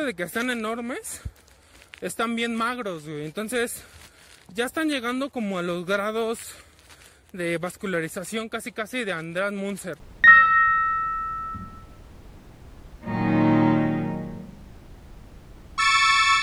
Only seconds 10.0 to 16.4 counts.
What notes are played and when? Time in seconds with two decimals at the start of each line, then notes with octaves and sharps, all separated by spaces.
10.24 E6 A#6
13.04 A#2 D#3 F#3 G#3 C#4 D#4
15.78 C#6 E6 A6 C#7 D7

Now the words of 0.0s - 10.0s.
de que están enormes, están bien magros, güey. Entonces, ya están llegando como a los grados de vascularización casi casi de András Munzer,